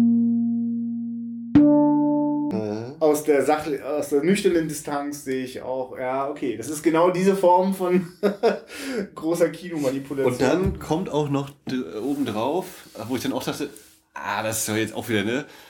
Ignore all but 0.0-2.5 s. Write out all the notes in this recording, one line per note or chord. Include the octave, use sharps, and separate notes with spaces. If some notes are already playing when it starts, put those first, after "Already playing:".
Already playing: A#3
D4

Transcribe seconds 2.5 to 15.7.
Mhm. Aus der Sache, aus der nüchternen Distanz sehe ich auch, ja, okay, das ist genau diese Form von großer Kinomanipulation. Und dann kommt auch noch obendrauf, wo ich dann auch dachte, ah, das ist doch jetzt auch wieder, ne?